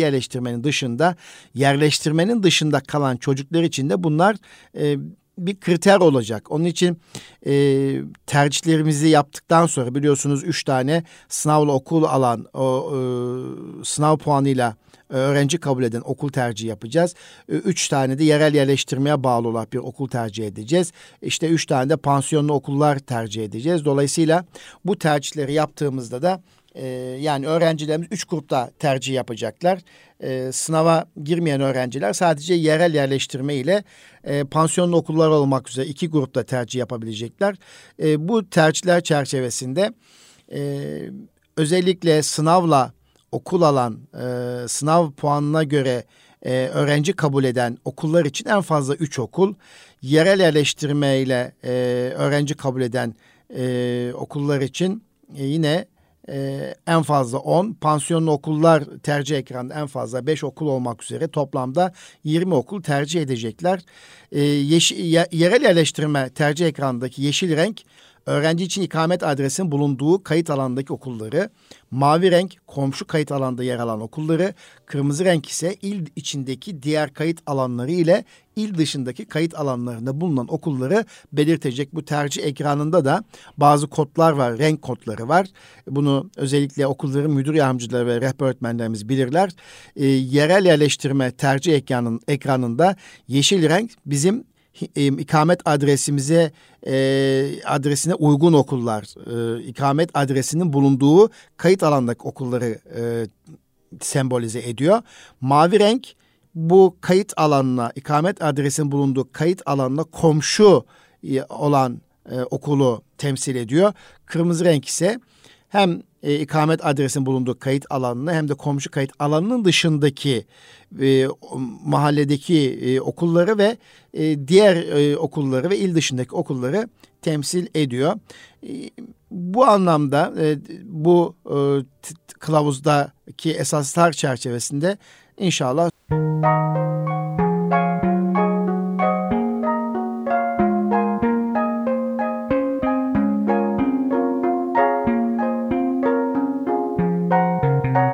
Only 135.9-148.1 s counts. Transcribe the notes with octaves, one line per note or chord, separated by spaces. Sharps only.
D#3 A#4
D#5 F#5 A#5 C#6
C5
F#5 C#6
F3 G#4
C#5 F5 G#5 C#6
F#3 F4
G#4 D#5 G#5 C#6
F#4
C5 D#5 F#5 C#6
A#3 G#4
D#5 A#5
F#4
C#5 F5
G#3 F4
A#4 F5 G#5 C6
A#3 A#4
D#5 G#5
C5
D#5 G#5
C#4 C5
C4 D#5 G#5
G#3 C#4
F4 A#4 C#5 G#5
C4 C#4
F4 A#4 C#5
F4
G#4 C#5 F5 A#5
A#3 F4
C5 D#5 G#5
C4 F4
A#4 C#5
C#4
F4 G#4
F3 G#4
C5 F#5 A#5
C#3 A#4
C3
C#5 F#5 A#5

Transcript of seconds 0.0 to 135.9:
yerleştirmenin dışında, yerleştirmenin dışında kalan çocuklar için de bunlar e, bir kriter olacak. Onun için e, tercihlerimizi yaptıktan sonra biliyorsunuz üç tane sınavla okul alan o e, sınav puanıyla öğrenci kabul eden okul tercihi yapacağız. Üç tane de yerel yerleştirmeye bağlı olarak bir okul tercih edeceğiz. İşte üç tane de pansiyonlu okullar tercih edeceğiz. Dolayısıyla bu tercihleri yaptığımızda da e, yani öğrencilerimiz üç grupta tercih yapacaklar. E, sınava girmeyen öğrenciler sadece yerel yerleştirme ile e, pansiyonlu okullar olmak üzere iki grupta tercih yapabilecekler. E, bu tercihler çerçevesinde e, özellikle sınavla okul alan, e, sınav puanına göre e, öğrenci kabul eden okullar için en fazla üç okul, yerel yerleştirme ile e, öğrenci kabul eden e, okullar için e, yine e, en fazla 10, pansiyonlu okullar tercih ekranında en fazla 5 okul olmak üzere toplamda 20 okul tercih edecekler. E, yeşil, yerel yerleştirme tercih ekranındaki yeşil renk öğrenci için ikamet adresinin bulunduğu kayıt alandaki okulları, mavi renk komşu kayıt alanda yer alan okulları, kırmızı renk ise il içindeki diğer kayıt alanları ile il dışındaki kayıt alanlarında bulunan okulları belirtecek. Bu tercih ekranında da bazı kodlar var, renk kodları var. Bunu özellikle okulların müdür yardımcıları ve rehber öğretmenlerimiz bilirler. E, yerel yerleştirme tercih ekranın, ekranında yeşil renk bizim e, ikamet adresimize e, adresine uygun okullar, e, ikamet adresinin bulunduğu kayıt alandaki okulları e, sembolize ediyor. Mavi renk bu kayıt alanına, ikamet adresinin bulunduğu kayıt alanına komşu e, olan e, okulu temsil ediyor. Kırmızı renk ise hem e, ikamet adresinin bulunduğu kayıt alanını hem de komşu kayıt alanının dışındaki e, mahalledeki e, okulları ve e, diğer e, okulları ve il dışındaki okulları temsil ediyor. E, bu anlamda e, bu e, kılavuzdaki esaslar çerçevesinde inşallah